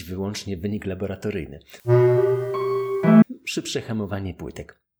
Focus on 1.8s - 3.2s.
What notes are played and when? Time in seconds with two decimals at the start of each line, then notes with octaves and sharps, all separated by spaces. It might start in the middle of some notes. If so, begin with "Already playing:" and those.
1.88 B2
2.17 G4
2.54 C#6
3.03 E3 A3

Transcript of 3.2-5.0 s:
Szybsze hamowanie płytek,